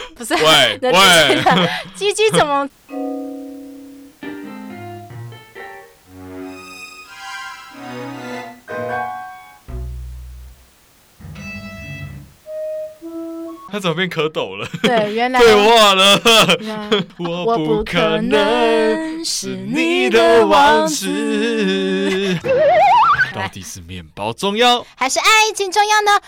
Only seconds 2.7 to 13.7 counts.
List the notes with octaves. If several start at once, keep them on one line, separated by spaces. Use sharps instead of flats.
C#4 D#4 B4 C5 D#5 F#5
D4 G4 A#4
G#3 C4 A4
G#2 F4
A#2
A4
G4 A4 A#4 C5 C#5 G5
F#2
D#6 D#7 E7
G5 B5 C6 F6 G6 G#6
E6
B2 B3 C#4 D#4 D#6
A#2 B3 F5 A5 B6
A#2 B4 D#5 G6
F#5 G#5 B5 C#6 G6
B1
C#2 F#2 D#3
G1 G3 G#3 E5
G2
D2 C#3
C#2 G2
D#5
E4
C#6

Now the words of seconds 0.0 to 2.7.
不是，喂喂，鸡鸡怎么？